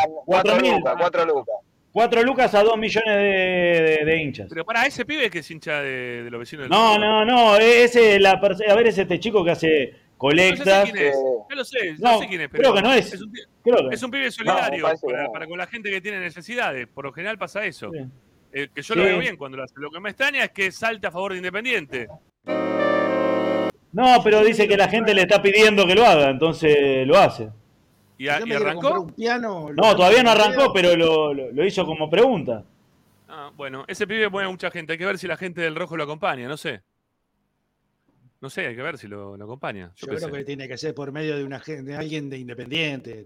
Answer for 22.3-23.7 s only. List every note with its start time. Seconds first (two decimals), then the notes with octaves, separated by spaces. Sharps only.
22.47 A2 F#3 C4 D#4 D#5
22.77 D5
23.07 C5